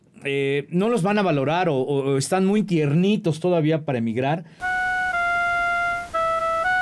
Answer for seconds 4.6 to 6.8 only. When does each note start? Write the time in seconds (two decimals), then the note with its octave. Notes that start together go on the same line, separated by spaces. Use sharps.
4.63 F#5
5.13 F5
6.14 E5
6.40 E5
6.65 F#5